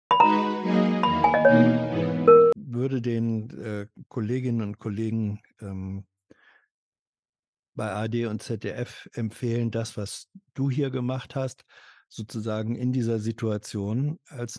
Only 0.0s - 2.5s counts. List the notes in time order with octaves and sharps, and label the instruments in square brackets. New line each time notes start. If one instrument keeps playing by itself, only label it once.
[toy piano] B5
[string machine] G#3 D#4 F#4 B4 [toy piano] A#5
[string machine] F#3 A#3 D#4 G#4 D#5
[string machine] E2 D#3 A#3 [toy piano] B5
[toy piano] G#5
D#5
[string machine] E2 B2 A#3 D#4 [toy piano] C#5
[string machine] G#2 E3 B3
[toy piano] A#4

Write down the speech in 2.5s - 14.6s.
würde den äh, Kolleginnen und Kollegen ähm, bei AD und ZDF empfehlen, das, was du hier gemacht hast, sozusagen in dieser Situation als